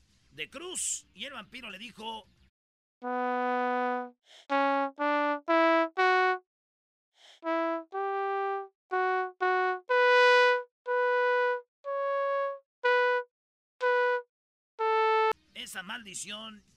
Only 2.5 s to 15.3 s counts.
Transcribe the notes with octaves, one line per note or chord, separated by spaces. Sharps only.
B3
C#4
D4
E4
F#4
E4
G4
F#4
F#4
B4
B4
C#5
B4
B4
A4